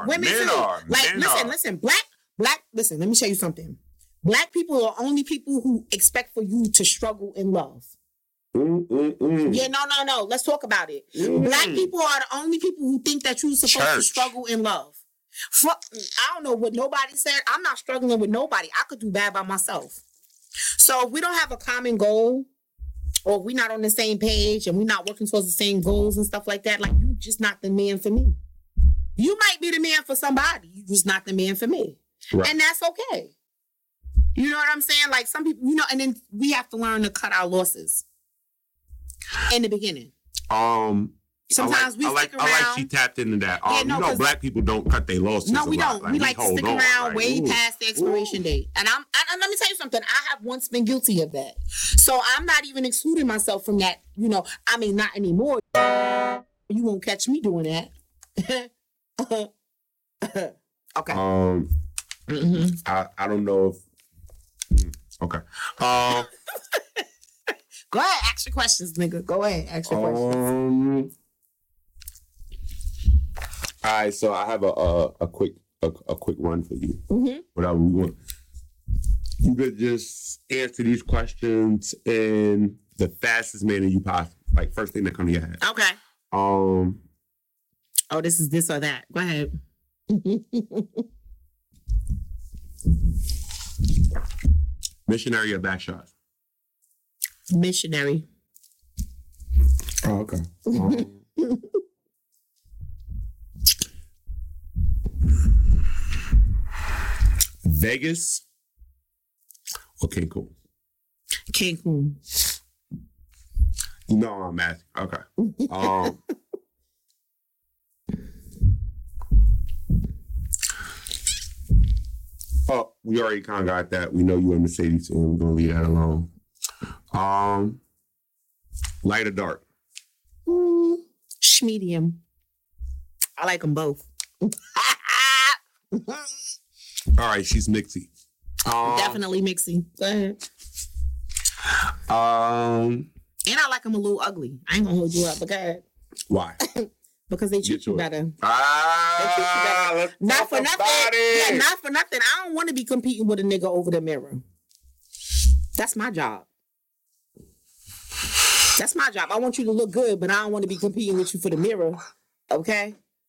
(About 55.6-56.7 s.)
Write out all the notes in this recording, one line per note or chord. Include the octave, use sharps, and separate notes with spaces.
G3 G#3 B3 D#5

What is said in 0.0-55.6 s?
are. Women men too. are. Like, men listen, are. listen. Black, black. Listen. Let me tell you something. Black people are only people who expect for you to struggle in love. Mm, mm, mm. Yeah, no, no, no. Let's talk about it. Mm. Black people are the only people who think that you're supposed to struggle in love. Fuck, I don't know what nobody said. I'm not struggling with nobody. I could do bad by myself. So if we don't have a common goal, or we're not on the same page, and we're not working towards the same goals and stuff like that, like you're just not the man for me. You might be the man for somebody. You're just not the man for me, Right. and that's okay. You know what I'm saying? Like some people, you know, and then we have to learn to cut our losses in the beginning. Um, Sometimes I like, we I like, stick I like she tapped into that. Um, Yeah, no, you know, black people don't cut their losses. no, we don't. we like to stick on, around like, way ooh. past the expiration Ooh. date. And I'm and, and let me tell you something. I have once been guilty of that. So I'm not even excluding myself from that. You know, I mean, not anymore.